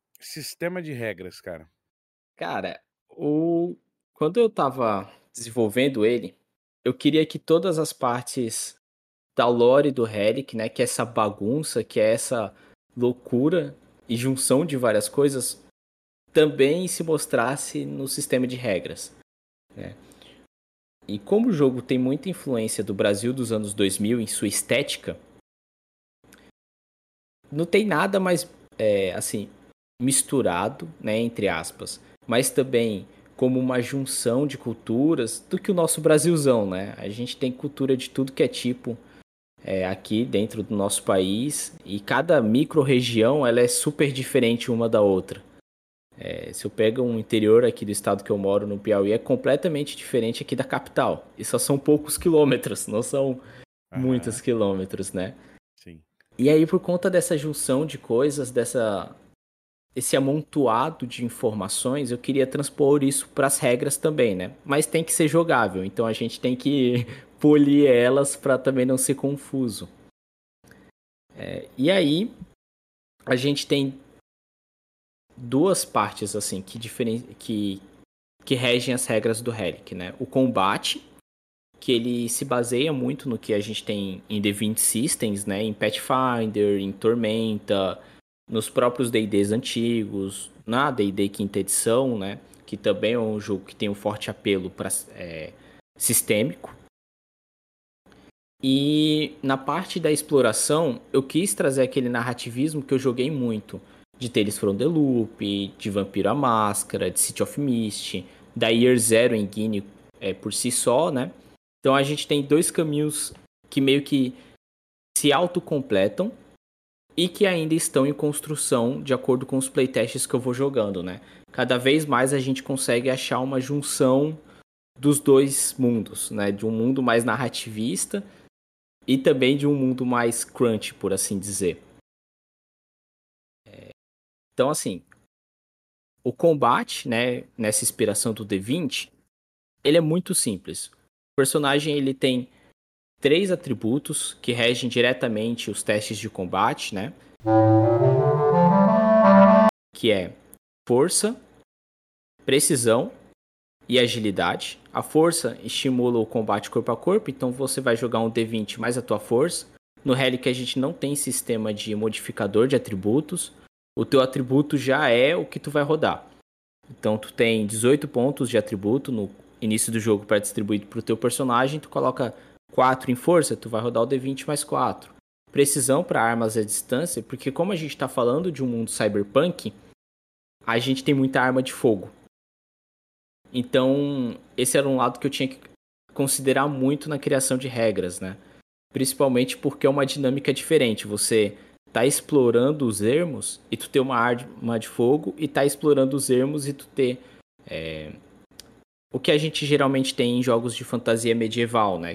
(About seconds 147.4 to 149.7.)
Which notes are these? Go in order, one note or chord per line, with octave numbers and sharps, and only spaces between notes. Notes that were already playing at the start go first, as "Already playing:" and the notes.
A2
A2
A#2
C3
D3
D3
F3
G3
A3
G3
G3
A3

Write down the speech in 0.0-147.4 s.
Sistema de regras, cara. Cara, o quando eu tava desenvolvendo ele, eu queria que todas as partes da lore do Relic, né, que é essa bagunça, que é essa loucura e junção de várias coisas também se mostrasse no sistema de regras. Né? E como o jogo tem muita influência do Brasil dos anos 2000 em sua estética, não tem nada mais é, assim misturado, né, entre aspas, mas também como uma junção de culturas do que o nosso Brasilzão, né? A gente tem cultura de tudo que é tipo é, aqui dentro do nosso país e cada micro-região ela é super diferente uma da outra. É, se eu pego um interior aqui do estado que eu moro, no Piauí, é completamente diferente aqui da capital. E só são poucos quilômetros, não são uhum. muitos quilômetros, né? Sim. E aí, por conta dessa junção de coisas, dessa esse amontoado de informações, eu queria transpor isso para as regras também, né? Mas tem que ser jogável, então a gente tem que polir elas para também não ser confuso. É, e aí a gente tem duas partes assim que, diferen... que que regem as regras do Relic, né? O combate, que ele se baseia muito no que a gente tem em The 20 Systems, né? Em Pathfinder, em Tormenta, nos próprios D&Ds antigos, na D&D quinta edição, né? Que também é um jogo que tem um forte apelo para é, sistêmico. E na parte da exploração, eu quis trazer aquele narrativismo que eu joguei muito. De Tales from the Loop, de Vampiro a Máscara, de City of Mist, da Year Zero em Guinea é, por si só, né? Então a gente tem dois caminhos que meio que se autocompletam e que ainda estão em construção de acordo com os playtests que eu vou jogando, né? Cada vez mais a gente consegue achar uma junção dos dois mundos, né? De um mundo mais narrativista e também de um mundo mais crunch, por assim dizer. É, então, assim, o combate, né, nessa inspiração do D20, ele é muito simples. O personagem ele tem três atributos que regem diretamente os testes de combate, né?